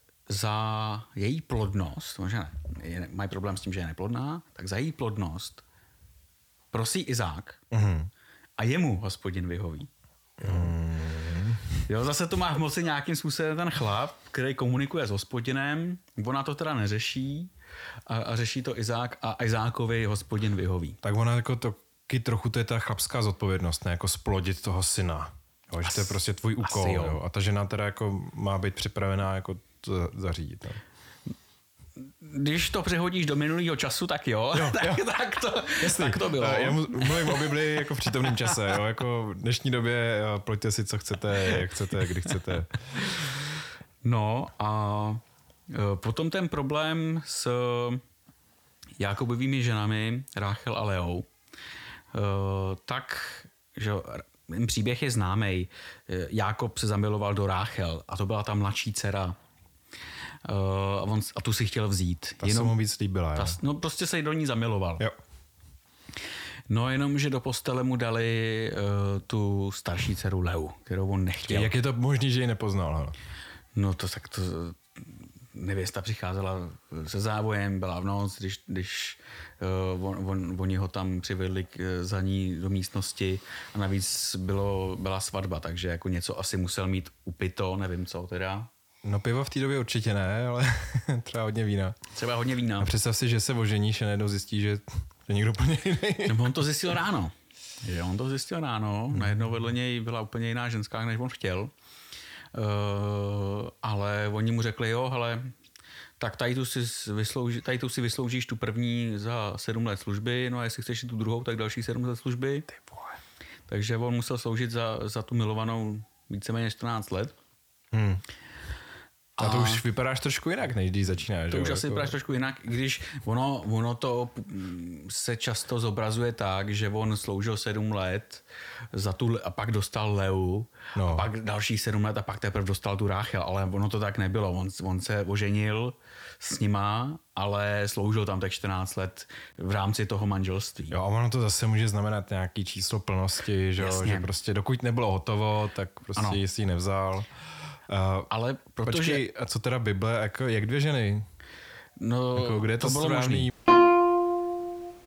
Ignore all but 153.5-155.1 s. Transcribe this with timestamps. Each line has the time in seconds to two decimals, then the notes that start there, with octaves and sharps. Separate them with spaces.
153.68 F4